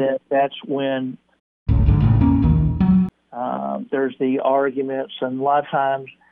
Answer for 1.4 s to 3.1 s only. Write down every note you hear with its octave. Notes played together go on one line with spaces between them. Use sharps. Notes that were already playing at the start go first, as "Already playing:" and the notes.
F#1 C#2 A2
A#1 G#2 D3
A1 A2 C#3
E2 A#3 C#4
E1 A#1 D#2 D#3
F#3